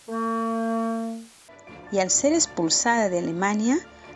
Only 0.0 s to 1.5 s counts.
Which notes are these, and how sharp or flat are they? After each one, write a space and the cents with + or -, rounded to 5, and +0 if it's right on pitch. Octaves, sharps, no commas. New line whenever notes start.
A#3 -45